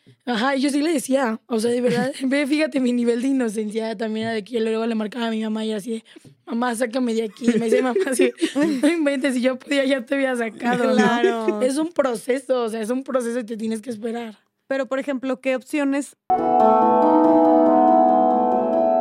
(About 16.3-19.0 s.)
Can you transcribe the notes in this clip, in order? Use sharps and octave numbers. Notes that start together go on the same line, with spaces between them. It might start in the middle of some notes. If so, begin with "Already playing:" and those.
Already playing: B3 F#4 A4
E3
A3
E3
D#4
E3
B3
G#3
E4
G#3
A3
F#3
E4